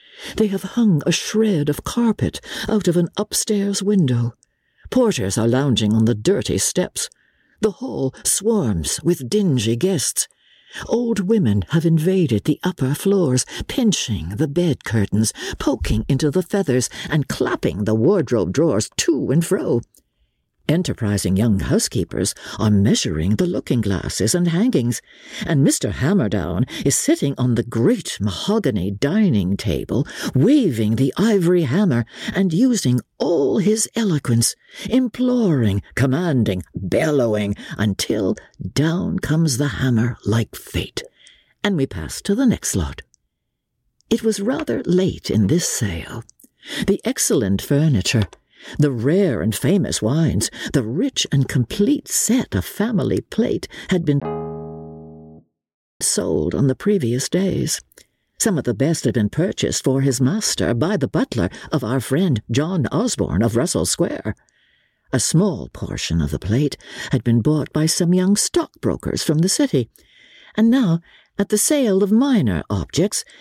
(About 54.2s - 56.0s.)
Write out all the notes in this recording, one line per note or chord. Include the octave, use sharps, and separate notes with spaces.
D#2 G#4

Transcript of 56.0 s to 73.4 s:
sold on the previous days. Some of the best had been purchased for his master by the butler of our friend John Osborne of Russell Square. A small portion of the plate had been bought by some young stockbrokers from the city, and now at the sale of minor objects,